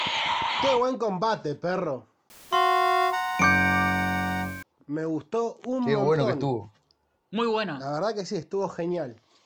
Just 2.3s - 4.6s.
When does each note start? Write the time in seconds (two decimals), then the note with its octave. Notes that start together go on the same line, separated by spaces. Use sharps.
2.53 F#4 F5 C6
3.13 F#5 A#5
3.39 F#1 D6 G6 C#7 D7